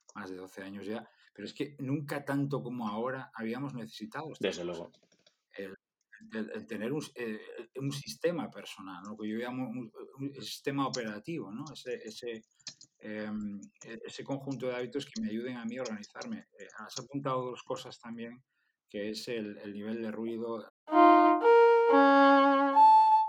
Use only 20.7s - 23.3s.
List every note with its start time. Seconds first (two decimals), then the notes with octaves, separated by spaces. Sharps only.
20.90 D#4 F4
21.42 A#4
21.91 C#4
22.73 A5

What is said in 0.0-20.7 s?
más de 12 años ya, pero es que nunca tanto como ahora habíamos necesitado. Desde luego. El, tener un, eh, un, sistema personal, lo que yo llamo un, sistema operativo, ¿no? ese, ese Em, e-, ese conjunto de hábitos que me ayuden a mí a organizarme. Eh, has apuntado dos cosas también, que es el, nivel de ruido.